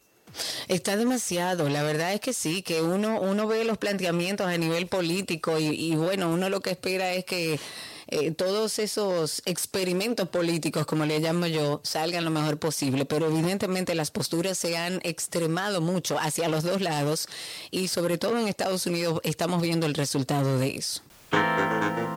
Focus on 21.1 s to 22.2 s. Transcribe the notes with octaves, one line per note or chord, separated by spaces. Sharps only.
G#2 E3 A3 C4 F4 A#4
G2
A2
G#2
A#2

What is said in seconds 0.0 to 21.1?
Está demasiado, la verdad es que sí, que uno, uno ve los planteamientos a nivel político y bueno, uno lo que espera es que eh, todos esos experimentos políticos, como le llamo yo, salgan lo mejor posible, pero evidentemente las posturas se han extremado mucho hacia los dos lados y sobre todo en Estados Unidos estamos viendo el resultado de eso.